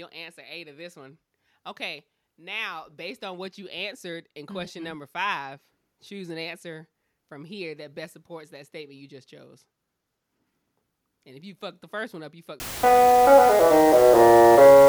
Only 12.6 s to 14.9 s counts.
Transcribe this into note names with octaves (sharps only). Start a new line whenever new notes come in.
B3
C#4
B3
G#3
E3
D#3
B2
A#2
C#3